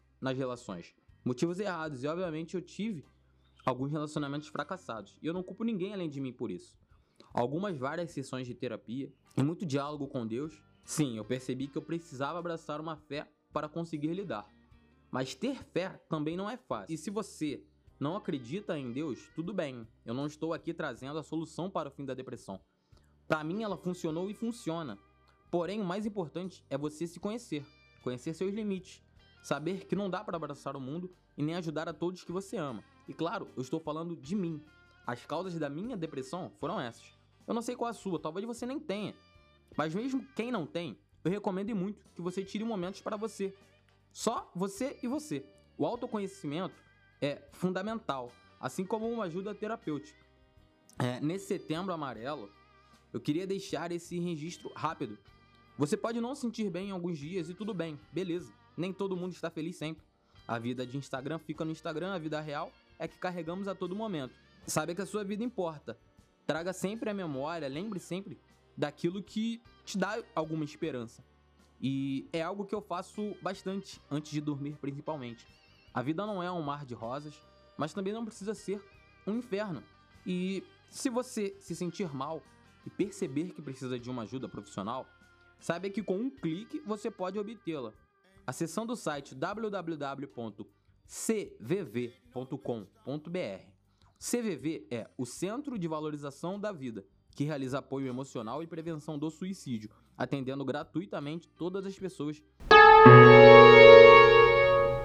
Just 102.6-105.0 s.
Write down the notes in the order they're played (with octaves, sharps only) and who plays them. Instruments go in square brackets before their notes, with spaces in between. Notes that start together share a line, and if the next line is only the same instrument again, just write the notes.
[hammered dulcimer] G#4 [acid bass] A4
[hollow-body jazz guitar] B2 [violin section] A#4 C#5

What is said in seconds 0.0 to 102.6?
nas relações. Motivos errados, e obviamente eu tive alguns relacionamentos fracassados, e eu não culpo ninguém além de mim por isso. Algumas várias sessões de terapia e muito diálogo com Deus, sim, eu percebi que eu precisava abraçar uma fé para conseguir lidar. Mas ter fé também não é fácil. E se você não acredita em Deus, tudo bem. Eu não estou aqui trazendo a solução para o fim da depressão. Para mim, ela funcionou e funciona. Porém, o mais importante é você se conhecer, conhecer seus limites, saber que não dá para abraçar o mundo e nem ajudar a todos que você ama. E claro, eu estou falando de mim. As causas da minha depressão foram essas. Eu não sei qual é a sua, talvez você nem tenha. Mas mesmo quem não tem, eu recomendo muito que você tire momentos para você, só você e você. O autoconhecimento é fundamental, assim como uma ajuda terapêutica. É, nesse setembro amarelo, eu queria deixar esse registro rápido. Você pode não sentir bem em alguns dias e tudo bem, beleza. Nem todo mundo está feliz sempre. A vida de Instagram fica no Instagram, a vida real é que carregamos a todo momento. Saiba que a sua vida importa. Traga sempre a memória, lembre sempre daquilo que te dá alguma esperança. E é algo que eu faço bastante antes de dormir, principalmente. A vida não é um mar de rosas, mas também não precisa ser um inferno. E se você se sentir mal e perceber que precisa de uma ajuda profissional, saiba que com um clique você pode obtê-la. Acessando o site www.cvv.com.br. CVV é o Centro de Valorização da Vida que realiza apoio emocional e prevenção do suicídio, atendendo gratuitamente todas as pessoas